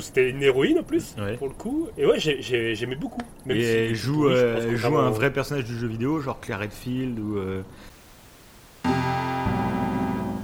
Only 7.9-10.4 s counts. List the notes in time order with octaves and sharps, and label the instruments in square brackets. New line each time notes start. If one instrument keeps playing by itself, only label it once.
[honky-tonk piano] F2 C3
[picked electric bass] B1 G#2 B2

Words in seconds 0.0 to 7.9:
C'était une héroïne en plus, Ouais. pour le coup. Et ouais, j'ai- j'ai- j'aimais beaucoup. Même Et si- elle joue, oui, je euh, joue un vrai personnage du jeu vidéo, genre Claire Redfield ou, euh,